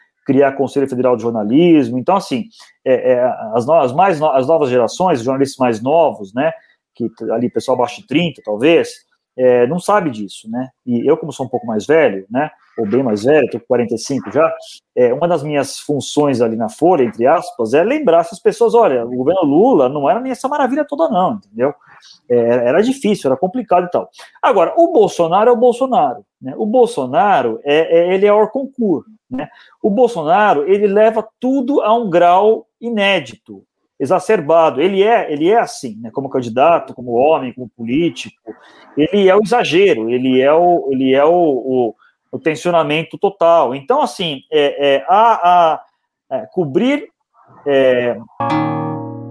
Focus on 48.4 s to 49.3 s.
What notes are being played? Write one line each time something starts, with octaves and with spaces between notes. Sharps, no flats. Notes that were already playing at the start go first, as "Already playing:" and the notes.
Already playing: A#2 A#3 C#4
D#3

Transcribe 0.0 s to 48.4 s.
criar Conselho Federal de Jornalismo, então, assim, é, é as, novas, mais no, as novas gerações, os jornalistas mais novos, né, que ali, pessoal abaixo de 30, talvez, é, não sabe disso, né? E eu, como sou um pouco mais velho, né? Ou bem mais velho, estou com 45 já, é, uma das minhas funções ali na Folha, entre aspas, é lembrar essas pessoas: olha, o governo Lula não era nem essa maravilha toda, não, entendeu? É, era difícil, era complicado e tal. Agora, o Bolsonaro é o Bolsonaro, né? O Bolsonaro, é, é ele é o concurso, né? O Bolsonaro, ele leva tudo a um grau inédito. exacerbado. Ele é, ele é assim, né, como candidato, como homem, como político. Ele é o exagero, ele é o, ele é o, o, o tensionamento total. Então, assim, é, é, a, a é, cobrir, é,